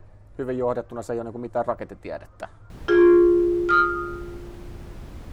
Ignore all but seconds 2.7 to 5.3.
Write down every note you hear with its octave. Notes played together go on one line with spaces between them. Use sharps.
F4 G#4
D#6 F6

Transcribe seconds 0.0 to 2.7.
hyvin johdettuna, se ei ole niin kuin mitään rakettitiedettä.